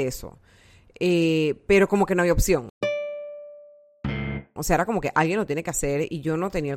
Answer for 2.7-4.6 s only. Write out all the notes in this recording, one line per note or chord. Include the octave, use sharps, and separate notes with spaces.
D5
C#2 A2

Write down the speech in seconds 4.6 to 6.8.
O sea, era como que alguien lo tiene que hacer y yo no tenía el